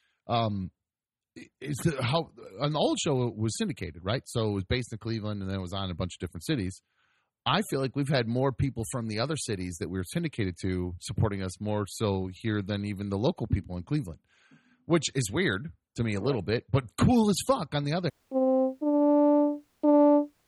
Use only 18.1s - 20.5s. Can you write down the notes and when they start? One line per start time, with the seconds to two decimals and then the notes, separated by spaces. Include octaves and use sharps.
18.32 C4
18.83 D4
19.84 D4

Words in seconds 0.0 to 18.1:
Um, is the, how on the old show it was syndicated, right? So it was based in Cleveland and then it was on a bunch of different cities. I feel like we've had more people from the other cities that we were syndicated to supporting us more so here than even the local people in Cleveland, which is weird to me a little bit, but cool as fuck on the other